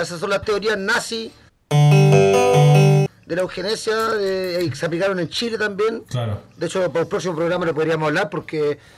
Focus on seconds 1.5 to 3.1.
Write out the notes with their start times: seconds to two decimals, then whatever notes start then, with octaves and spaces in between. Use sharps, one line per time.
1.71 D3
1.92 G3
2.12 G2
2.34 B3
2.54 D3
2.75 G3